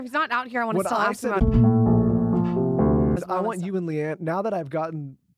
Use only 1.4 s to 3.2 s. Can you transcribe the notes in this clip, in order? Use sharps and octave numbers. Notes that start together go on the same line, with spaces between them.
A#2 A3
C3
A#2
A2
A#1
A#1
F3
C3
D2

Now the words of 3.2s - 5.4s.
is his I want stuff. you and LeeAnn, now that I've gotten